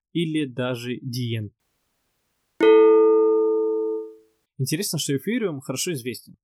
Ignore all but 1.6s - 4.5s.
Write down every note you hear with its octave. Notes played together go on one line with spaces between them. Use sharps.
E4 A4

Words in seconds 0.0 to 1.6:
или даже DN.